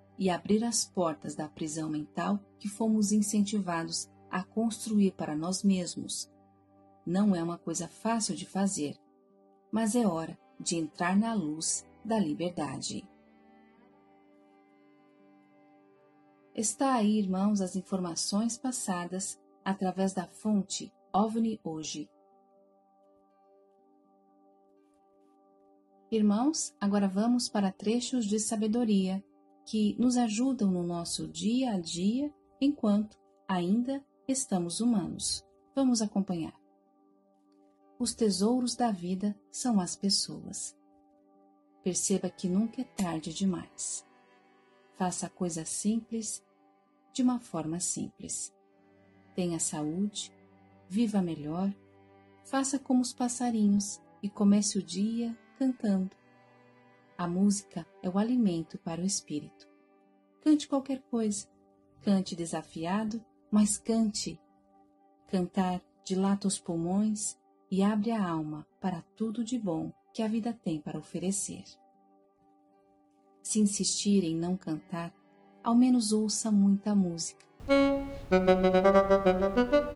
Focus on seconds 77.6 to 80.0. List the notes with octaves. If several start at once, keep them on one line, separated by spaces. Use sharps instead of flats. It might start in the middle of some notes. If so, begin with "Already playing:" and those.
C#4
F#3
F#3
F#3
F#3
G3
G3
G3
F#3
G3
B3
D4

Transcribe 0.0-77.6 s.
e abrir as portas da prisão mental que fomos incentivados a construir para nós mesmos. Não é uma coisa fácil de fazer, mas é hora de entrar na luz da liberdade. Está aí, irmãos, as informações passadas através da fonte OVNI Hoje Irmãos, agora vamos para trechos de sabedoria que nos ajudam no nosso dia a dia enquanto ainda estamos humanos. Vamos acompanhar. Os tesouros da vida são as pessoas. Perceba que nunca é tarde demais. Faça a coisa simples de uma forma simples. Tenha saúde, viva melhor, faça como os passarinhos e comece o dia cantando. A música é o alimento para o espírito. Cante qualquer coisa. Cante desafiado, mas cante. Cantar dilata os pulmões e abre a alma para tudo de bom que a vida tem para oferecer. Se insistir em não cantar, ao menos ouça muita música